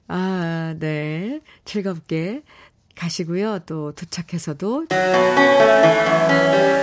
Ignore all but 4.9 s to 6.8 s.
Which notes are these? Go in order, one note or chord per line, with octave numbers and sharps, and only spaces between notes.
F#3
B2
C#4
A3
E3
F#2
C#4
G3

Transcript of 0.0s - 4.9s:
아, 네. 즐겁게 가시고요. 또 도착해서도